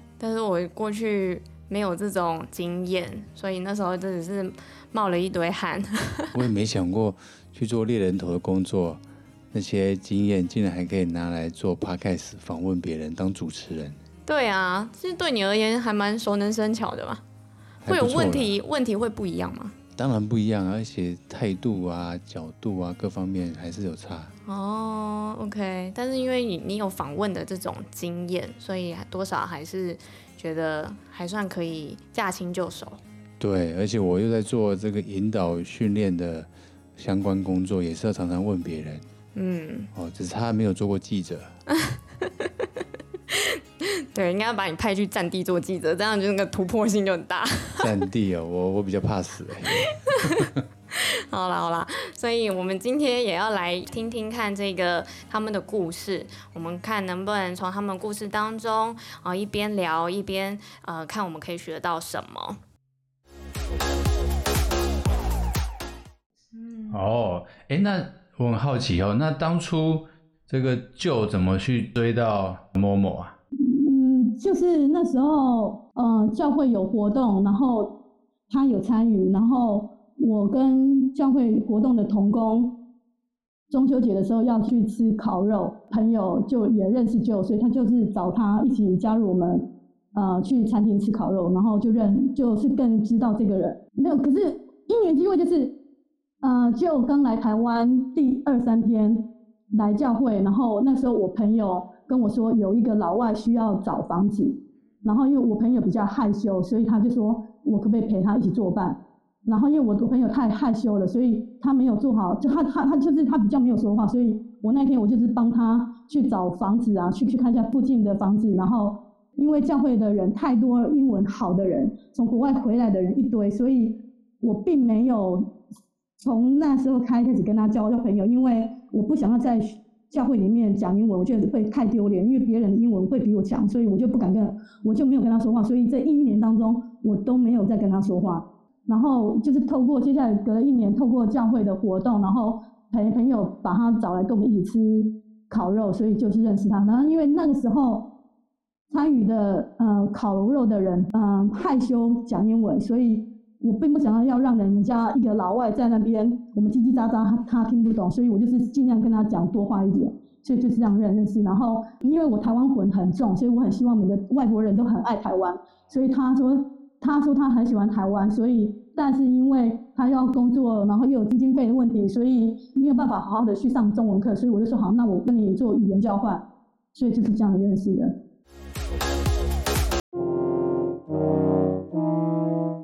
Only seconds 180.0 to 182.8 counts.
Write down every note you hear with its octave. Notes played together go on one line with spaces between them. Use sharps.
F2 C3 D#3 F3 C#4 F4
F#2 D#3
E3 D#4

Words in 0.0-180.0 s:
但是我过去没有这种经验，所以那时候真的是冒了一堆汗。我也没想过去做猎人头的工作，那些经验竟然还可以拿来做 podcast 访问别人当主持人。对啊，其实对你而言还蛮熟能生巧的嘛。会有问题，问题会不一样吗？当然不一样，而且态度啊、角度啊各方面还是有差。哦，OK，但是因为你你有访问的这种经验，所以多少还是 觉得还算可以驾轻就熟。对，而且我又在做这个引导训练的相关工作，也是要常常问别人。嗯，哦，只是他没有做过记者。对，应该要把你派去战地做记者，这样就那个突破性就很大。战地哦，我我比较怕死哎。好啦好啦，所以我们今天也要来听听看这个他们的故事，我们看能不能从他们故事当中啊、呃、一边聊一边呃看我们可以学到什么。嗯，哦，哎，那我很好奇哦，那当初 这个 Joe 怎么去追到 Momo 啊？就是那时候，呃，教会有活动，然后他有参与，然后我跟教会活动的同工，中秋节的时候要去吃烤肉，朋友就也认识 Joe，所以他就是找他一起加入我们，呃，去餐厅吃烤肉，然后就认，就是更知道这个人。没有，可是一年机会就是，呃，Joe 刚来台湾第二三天 来教会，然后那时候我朋友。跟我说有一个老外需要找房子，然后因为我朋友比较害羞，所以他就说我可不可以陪他一起作伴。然后因为我的朋友太害羞了，所以他没有做好，就他他他就是他比较没有说话，所以我那天我就是帮他去找房子啊，去去看一下附近的房子。然后因为教会的人太多，英文好的人，从国外回来的人一堆，所以我并没有从那时候开开始跟他交交朋友，因为我不想要再教会里面讲英文，我觉得会太丢脸，因为别人的英文会比我强，所以我就不敢跟，我就没有跟他说话。所以这一年当中，我都没有再跟他说话。然后就是透过接下来隔了一年，透过教会的活动，然后陪朋友把他找来跟我们一起吃烤肉，所以就是认识他。然后因为那个时候参与的呃烤肉的人嗯、害羞讲英文，所以我并不想要要让人家一个老外在那边我们叽叽喳喳他听不懂，所以我就是尽量跟他讲多话一点，所以就是这样认认识。然后因为我台湾魂很重，所以我很希望每个外国人都很爱台湾，所以他说。他说他很喜欢台湾，所以但是因为他要工作，然后又有基金费的问题，所以没有办法好好的去上中文课，所以我就说好，那我跟你做语言交换，所以就是这样认识的。